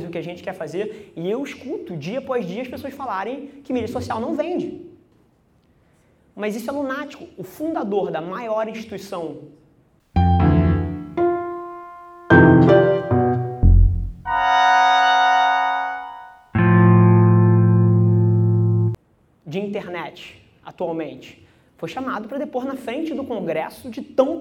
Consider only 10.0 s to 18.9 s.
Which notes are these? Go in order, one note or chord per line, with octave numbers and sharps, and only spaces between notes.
F2 G5
D2 E3
F4
F2 C3 D#3 E3 G6
F4 G4 D5
B2
F1
C#4 B4 D#5 F5 F#5 A#5
A2 F3